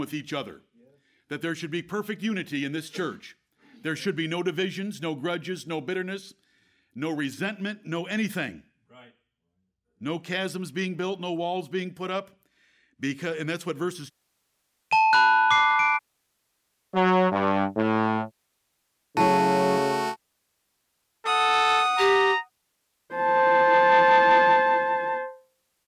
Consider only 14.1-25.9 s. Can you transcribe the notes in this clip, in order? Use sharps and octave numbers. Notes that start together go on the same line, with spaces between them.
A5 D#7
A5 B5 F#6
D6 C7
D7
F#3
G2
A2
C#3 F#3 A3 E4 F#4 A5
A4 F#5 D#6
G4 A#5
C5 A5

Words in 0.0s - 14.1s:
with each other. That there should be perfect unity in this church. There should be no divisions, no grudges, no bitterness, no resentment, no anything. Right. No chasms being built, no walls being put up. Because, and that's what verses